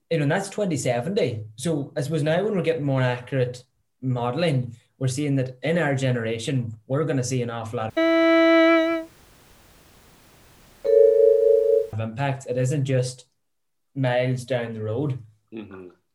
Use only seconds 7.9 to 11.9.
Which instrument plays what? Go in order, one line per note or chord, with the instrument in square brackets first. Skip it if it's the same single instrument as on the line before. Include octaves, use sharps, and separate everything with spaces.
[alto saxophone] E4
[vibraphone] A4 A#4 C#5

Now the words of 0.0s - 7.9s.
you know and that's 2070 so i suppose now when we're getting more accurate modeling we're seeing that in our generation we're going to see an awful lot